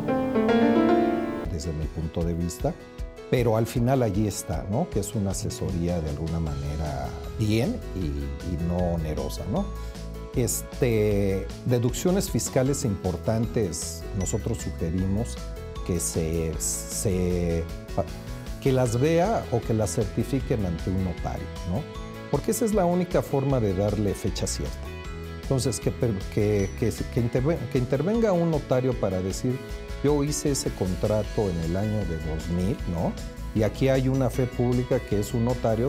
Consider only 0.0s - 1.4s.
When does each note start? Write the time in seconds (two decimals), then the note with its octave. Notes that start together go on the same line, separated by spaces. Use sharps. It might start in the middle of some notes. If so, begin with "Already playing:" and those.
Already playing: E1 E2 D3 A3 D4
0.08 C4
0.35 A3
0.49 A#3
0.62 D4
0.75 E4
0.89 F4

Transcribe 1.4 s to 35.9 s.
desde mi punto de vista, pero al final allí está, ¿no? Que es una asesoría de alguna manera bien y, y no onerosa, ¿no? Este, deducciones fiscales importantes, nosotros sugerimos que, se, se, que las vea o que las certifiquen ante un notario, ¿no? Porque esa es la única forma de darle fecha cierta. Entonces, que, que, que, intervenga, que intervenga un notario para decir, yo hice ese contrato en el año de 2000, ¿no? Y aquí hay una fe pública que es un notario